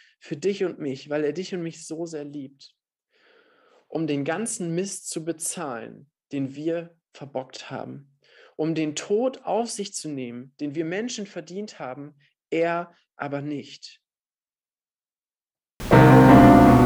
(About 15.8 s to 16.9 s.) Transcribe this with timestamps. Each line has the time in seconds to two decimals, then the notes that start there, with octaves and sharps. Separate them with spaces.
15.91 C2 C3 D#3 C4
16.10 C4
16.29 C#2 B2 C4 D4
16.66 B2